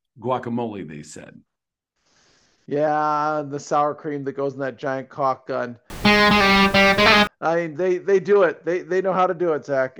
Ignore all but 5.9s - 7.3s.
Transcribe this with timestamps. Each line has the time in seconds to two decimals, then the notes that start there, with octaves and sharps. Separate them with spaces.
6.05 G#3
6.31 G#3
6.40 G3
6.74 G3
6.98 G#3
7.06 A3
7.12 G#3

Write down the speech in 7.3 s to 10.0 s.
I mean, they they do it. They they know how to do it, Zach.